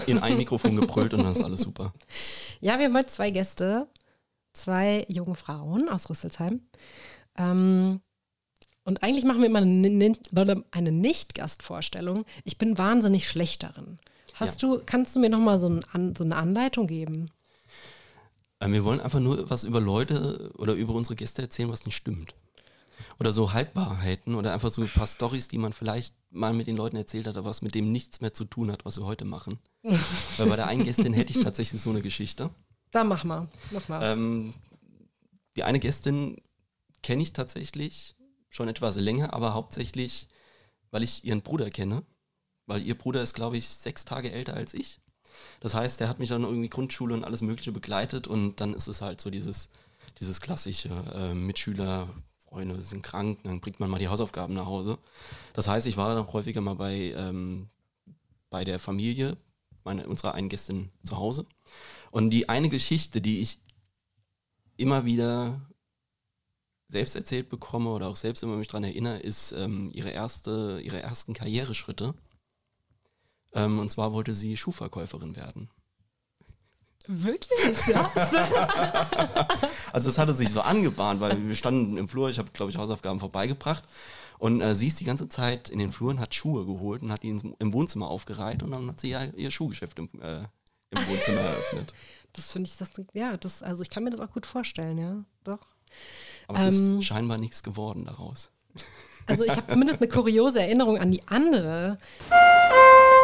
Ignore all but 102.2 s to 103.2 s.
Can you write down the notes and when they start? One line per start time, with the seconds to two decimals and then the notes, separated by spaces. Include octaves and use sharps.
102.32 F5
102.73 C5